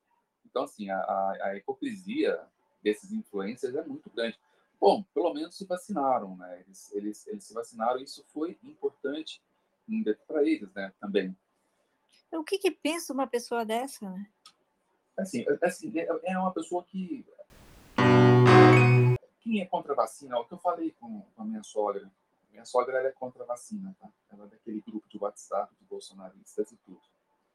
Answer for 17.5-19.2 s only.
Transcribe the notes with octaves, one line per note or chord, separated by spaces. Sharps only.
G2 B2
G#1 G#2 F#4
C#7 D#7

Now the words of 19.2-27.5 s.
Quem é contra a vacina? É o que eu falei com, com a minha sogra minha sogra é contra a vacina, tá? Ela é daquele grupo de WhatsApp de bolsonaristas e tudo.